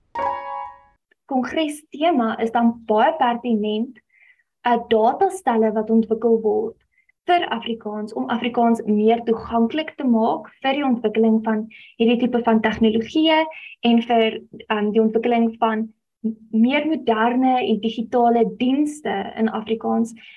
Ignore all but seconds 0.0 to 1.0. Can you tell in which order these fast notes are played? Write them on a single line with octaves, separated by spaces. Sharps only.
A#5 C#5 B5 G#5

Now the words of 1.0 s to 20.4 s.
kongres tema is dan baie pertinent 'n datastelle wat ontwikkel word vir Afrikaans om Afrikaans meer toeganklik te maak vir die ontwikkeling van hierdie tipe van tegnologieë en vir um, die ontwikkeling van meer moderne en digitale dienste in Afrikaans.